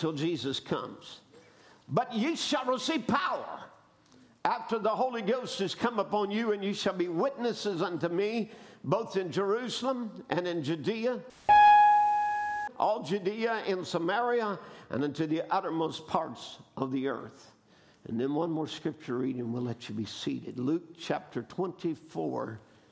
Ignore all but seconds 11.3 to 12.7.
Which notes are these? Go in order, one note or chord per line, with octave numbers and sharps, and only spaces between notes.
G#5